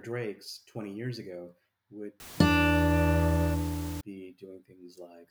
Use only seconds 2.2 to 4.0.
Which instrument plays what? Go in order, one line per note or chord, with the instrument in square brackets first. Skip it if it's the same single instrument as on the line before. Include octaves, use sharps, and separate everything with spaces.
[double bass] E2 [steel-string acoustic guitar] D4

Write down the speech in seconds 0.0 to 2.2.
Drakes 20 years ago would